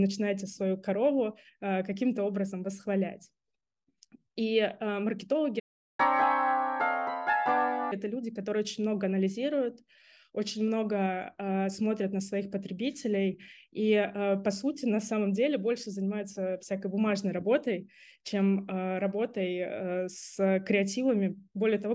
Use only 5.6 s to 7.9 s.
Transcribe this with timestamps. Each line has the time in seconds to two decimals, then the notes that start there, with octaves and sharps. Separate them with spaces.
5.99 C4 D4 C#5 A#5
6.19 E5 G5 G#5
6.80 A4 D#5 F5
7.07 B5
7.27 F5 G#5 A5
7.46 B3 D4 D6